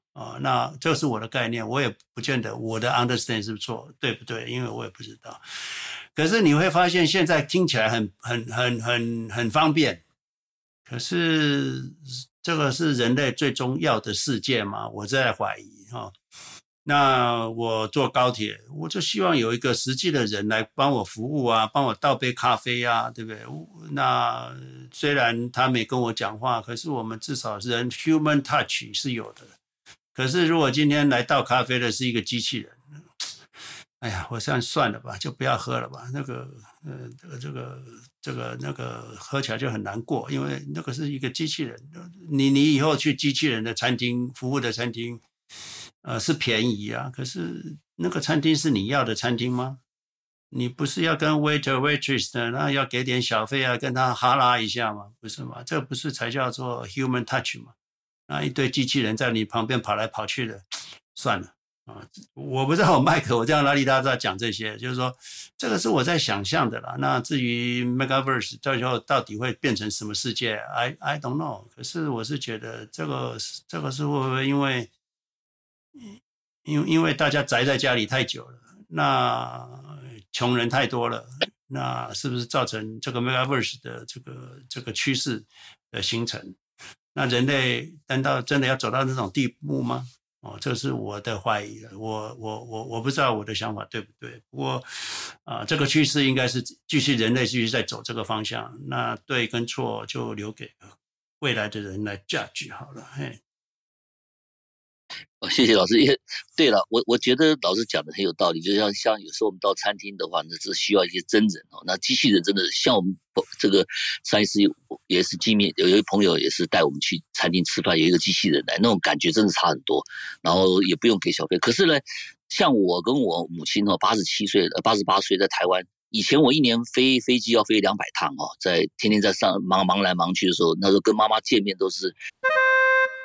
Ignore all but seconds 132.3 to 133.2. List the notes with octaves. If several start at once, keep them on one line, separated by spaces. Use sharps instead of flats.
C5
D#5
C5